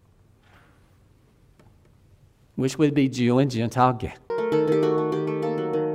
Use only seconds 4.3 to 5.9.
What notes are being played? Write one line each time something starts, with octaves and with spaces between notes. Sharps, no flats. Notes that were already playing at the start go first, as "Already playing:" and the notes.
Already playing: F#3 A#4 C5
A3
D#3 A4
D#3 G4
A3 F#4
A3
D#3 G4
A3
A#3 A4
F#3
D#3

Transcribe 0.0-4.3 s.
which would be Jew and Gentile